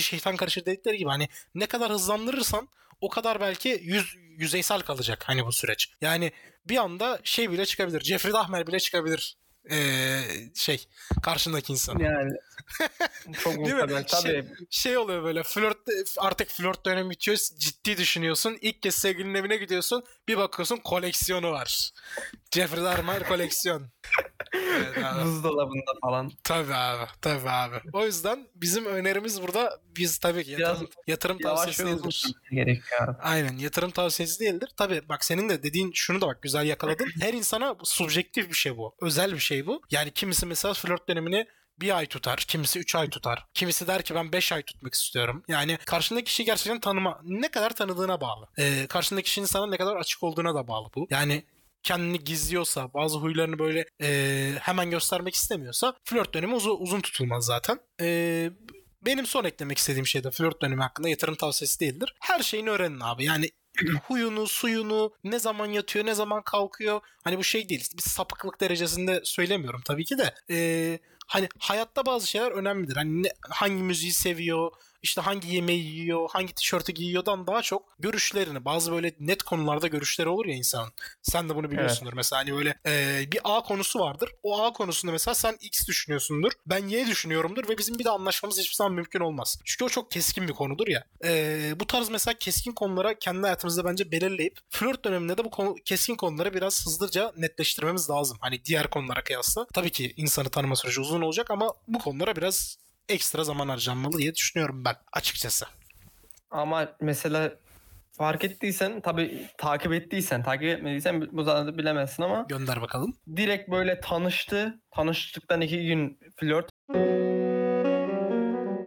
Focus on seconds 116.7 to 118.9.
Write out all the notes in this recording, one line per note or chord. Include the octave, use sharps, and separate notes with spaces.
C#4
F#3 B3
C#4
G3
A#3
B3
G3